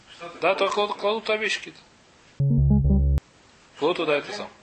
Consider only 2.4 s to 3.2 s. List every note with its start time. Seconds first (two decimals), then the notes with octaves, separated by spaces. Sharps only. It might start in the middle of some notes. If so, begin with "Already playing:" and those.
Already playing: C#3
2.50 A#3
2.58 C#2
2.70 G#3
2.84 C#2
2.90 G3